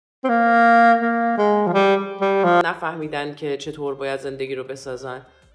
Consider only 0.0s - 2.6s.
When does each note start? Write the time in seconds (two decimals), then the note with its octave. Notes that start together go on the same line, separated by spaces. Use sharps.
0.24 C4
0.29 A#3
1.01 A#3
1.38 G#3
1.67 F3
1.73 G3
2.21 G3
2.44 F3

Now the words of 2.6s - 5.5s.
نفهمیدن که چطور باید زندگی رو بسازن.